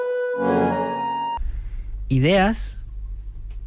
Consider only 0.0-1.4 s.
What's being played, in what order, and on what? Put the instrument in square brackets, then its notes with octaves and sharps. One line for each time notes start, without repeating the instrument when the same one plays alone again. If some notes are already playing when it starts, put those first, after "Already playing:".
Already playing: [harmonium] B4
F2 C#3 F#3 A#3 C#4 B4
G#5
G#5
A#5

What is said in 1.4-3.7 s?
ideas